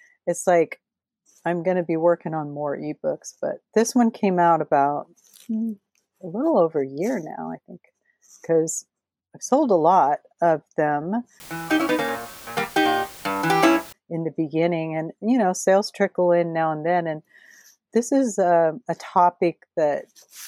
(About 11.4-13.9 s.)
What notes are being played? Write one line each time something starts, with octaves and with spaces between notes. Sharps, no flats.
E3
A#2 D#4 G4
C#4 E4
B3 D#4
A#3 C#4
A#2
A#2
G3 A#3
D#4 G4
A#2
G2
E3
G4
G2 C#4 E4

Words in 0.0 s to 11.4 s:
it's like I'm going to be working on more ebooks, but this one came out about hmm, a little over a year now, I think, because I've sold a lot of them